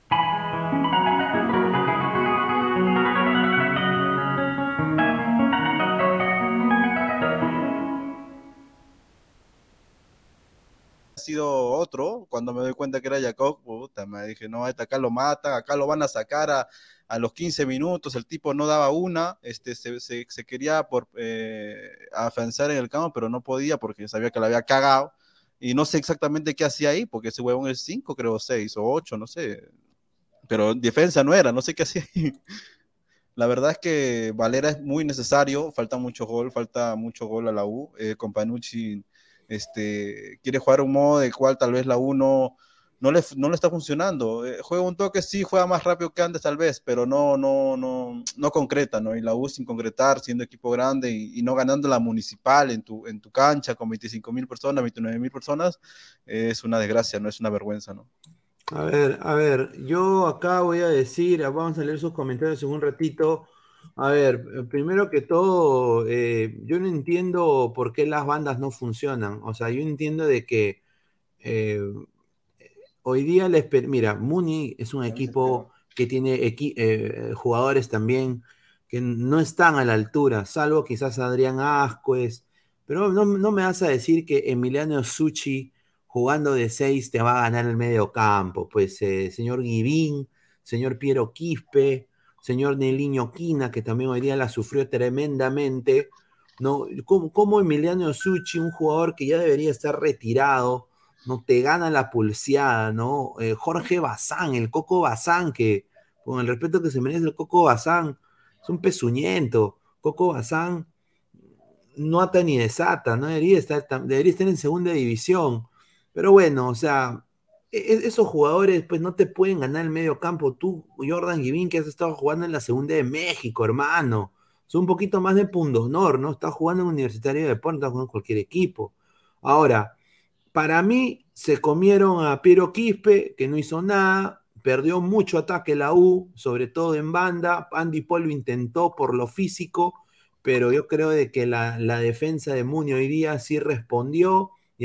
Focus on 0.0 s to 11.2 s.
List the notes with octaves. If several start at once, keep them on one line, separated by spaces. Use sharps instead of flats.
E3 G#5 B5
G#3
E3
C#4
B5
F#3 F#5 A#5
E5 G#5
C#4
D#5 F#5
A#3 E4 G#4
B4
F#3 F#4 A#4
C#3 G#4 B4
E4 G#4
G#3
F#4
B3 F#4
G#4
B3 F#4
G#4
B3
F#4
F#3
G#4
B3 F#4 A#4
G#4 B4
B3 A#4 C#5
E5
F#3 F#5
E5
F#5
C#3 C#5 E5
F#3 D#5 F#5
C#3
C#4
C#4
C#4
D#3
A#3 E5 G#5
A#3
C#4
F#5 A#5
D#3
F#5 A#5
F#3 D#5 F#5
F#3 C#5 E5
F#3 D#5 F#5
A#3
B3
G#5
B3 F#5
B3 E5
D#5
E3 A#4 C#5
G#3 E4
C#4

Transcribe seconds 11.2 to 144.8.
sido otro, cuando me doy cuenta que era Jacob, puta, me dije, no, este acá lo matan, acá lo van a sacar a, a los 15 minutos, el tipo no daba una, este, se, se, se quería por, eh, avanzar en el campo, pero no podía porque sabía que la había cagado, y no sé exactamente qué hacía ahí, porque ese huevón es 5, creo, 6 o 8, no sé. Pero defensa no era, no sé qué hacía ahí. La verdad es que Valera es muy necesario, falta mucho gol, falta mucho gol a la U. Eh, Companucci este, quiere jugar un modo de cual tal vez la U no, no, le, no le está funcionando. Eh, juega un toque, sí, juega más rápido que antes tal vez, pero no, no, no, no concreta, ¿no? Y la U sin concretar, siendo equipo grande y, y no ganando la municipal en tu, en tu cancha con 25 mil personas, 29 mil personas, eh, es una desgracia, no es una vergüenza, ¿no? A ver, a ver, yo acá voy a decir, vamos a leer sus comentarios en un ratito. A ver, primero que todo, eh, yo no entiendo por qué las bandas no funcionan. O sea, yo entiendo de que eh, hoy día les... Mira, Muni es un equipo que tiene equi eh, jugadores también que no están a la altura, salvo quizás Adrián Ascuez, pero no, no me vas a decir que Emiliano Suchi jugando de seis te va a ganar el medio campo. Pues eh, señor Guivín, señor Piero Quispe, señor Neliño Quina, que también hoy día la sufrió tremendamente. ¿no? ¿Cómo, Emiliano Suchi, un jugador que ya debería estar retirado, no te gana la pulseada, ¿no? Eh, Jorge Bazán, el Coco Bazán, que con el respeto que se merece el Coco Bazán, es un pezuñento. Coco Bazán no ata ni desata, no debería estar, debería estar en segunda división. Pero bueno, o sea, e, e, esos jugadores pues no te pueden ganar el medio campo. Tú, Jordan Givín, que has estado jugando en la segunda de México, hermano. Son un poquito más de pundonor, ¿no? Estás jugando en Universitario de Deportes, estás en cualquier equipo. Ahora, para mí se comieron a Piero Quispe, que no hizo nada, perdió mucho ataque la U, sobre todo en banda. Andy Polo intentó por lo físico, pero yo creo de que la, la defensa de Muni hoy día sí respondió y